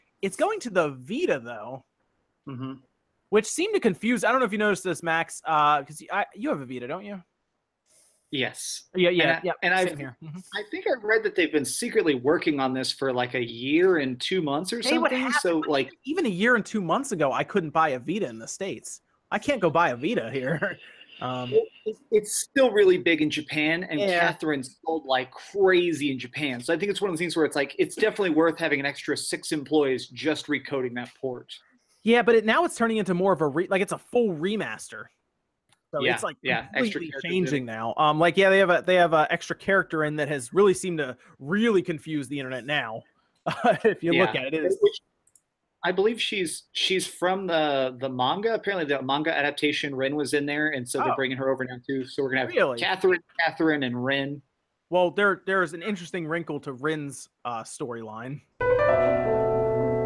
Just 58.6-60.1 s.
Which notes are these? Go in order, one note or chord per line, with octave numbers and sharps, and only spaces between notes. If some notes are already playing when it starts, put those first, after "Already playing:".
B4
C5
D5
B2 E5
C4
A3
B2
B2
C4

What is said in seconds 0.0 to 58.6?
It's going to the Vita though, hmm which seemed to confuse. I don't know if you noticed this, Max, because you, you have a Vita, don't you? Yes. Yeah, yeah, And I- yeah. and I've- here. Mhm. I think I read that they've been secretly working on this for like a year and two months or Hey, something. So, like, even a year and two months ago, I couldn't buy a Vita in the states. I can't go buy a Vita here. Um, it- it's still really big in Japan, and Yeah. Catherine sold like crazy in Japan. So I think it's one of the things where it's like it's definitely worth having an extra six employees just recoding that port. Yeah, but it, now it's turning into more of a re, like it's a full remaster. So Yeah, it's like yeah, extra completely changing now. Um, like yeah, they have a they have a extra character in that has really seemed to really confuse the internet now. if you look at it, it is Which I believe she's she's from the the manga. Apparently, the manga adaptation Rin was in there, and so Oh. they're bringing her over now too. So we're gonna have Really? Catherine, Catherine, and Rin. well, there there's an interesting wrinkle to Rin's uh, storyline